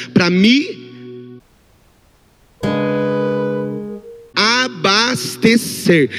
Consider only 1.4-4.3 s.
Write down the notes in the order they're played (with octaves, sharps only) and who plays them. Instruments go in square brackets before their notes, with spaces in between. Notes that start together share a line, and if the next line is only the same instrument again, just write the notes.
[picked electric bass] C#3 D4 [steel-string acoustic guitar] G#3 [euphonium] A#4 [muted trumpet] B4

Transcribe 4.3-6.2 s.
abastecer.